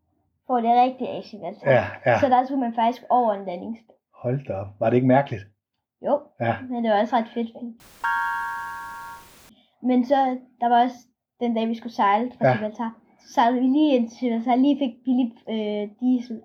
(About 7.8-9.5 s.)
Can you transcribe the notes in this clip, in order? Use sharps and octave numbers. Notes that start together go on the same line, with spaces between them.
A#5 C#6 F6 G6 G#6